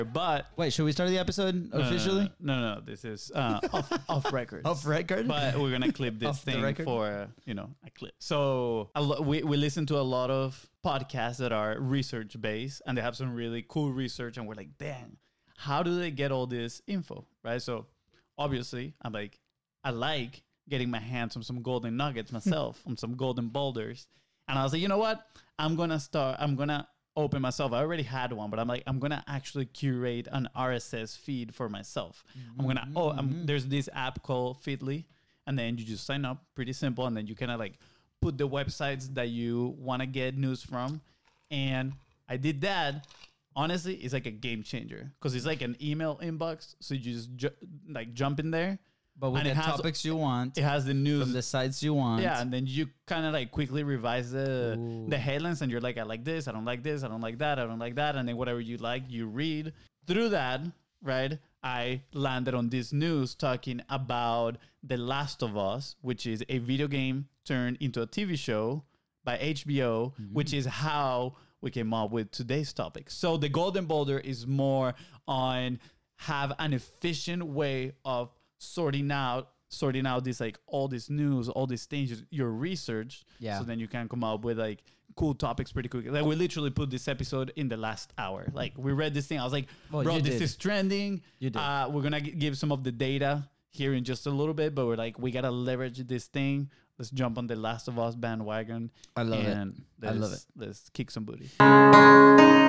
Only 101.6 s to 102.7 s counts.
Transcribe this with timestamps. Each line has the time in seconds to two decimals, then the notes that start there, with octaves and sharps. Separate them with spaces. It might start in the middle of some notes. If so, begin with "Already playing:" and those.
Already playing: C#3 G#3
101.93 G#3
102.38 D#4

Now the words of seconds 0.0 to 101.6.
But Wait, should we start the episode no, no, no, officially? No, no, no, this is uh, off, off record. Off record? But we're gonna clip this Off the thing record? for uh, you know a clip. So a lo- we we listen to a lot of podcasts that are research based, and they have some really cool research, and we're like, dang, how do they get all this info, right? So obviously, I'm like, I like getting my hands on some golden nuggets myself, on some golden boulders, and I was like, you know what? I'm gonna start. I'm gonna open myself. I already had one, but I'm like, I'm gonna actually curate an RSS feed for myself. I'm gonna. Oh, I'm, mm-hmm. there's this app called Feedly, and then you just sign up. Pretty simple, and then you kind of like put the websites that you want to get news from, and I did that. Honestly, it's like a game changer because it's like an email inbox. So you just ju- like jump in there, But with and the has topics you want, it has the news from the sites you want. yeah, and then you kind of like quickly revise the the headlines, and you're like, I like this, I don't like this, I don't like that, I don't like that, and then whatever you like, you read. Through that, right? I landed on this news talking about The Last of Us, which is a video game turned into a TV show by HBO, mm-hmm. which is how we came up with today's topic. So the Golden Boulder is more on have an efficient way of sorting out sorting out this like all this news, all these things, your research. Yeah. So then you can come up with like cool topics pretty quickly. Like we literally put this episode in the last hour. Like we read this thing. I was like, Well, bro, this did. is trending. You did. Uh, we're gonna g- give some of the data here in just a little bit, but we're like, we gotta leverage this thing. Let's jump on the Last of Us bandwagon. I love it. and I love let's- Let's kick some booty.